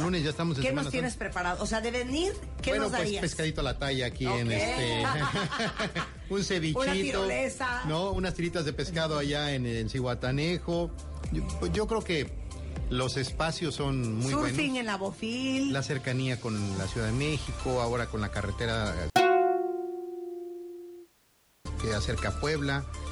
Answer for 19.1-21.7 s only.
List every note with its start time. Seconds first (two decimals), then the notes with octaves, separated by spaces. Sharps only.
19.16 F4 F#4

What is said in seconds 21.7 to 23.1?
que acerca a Puebla,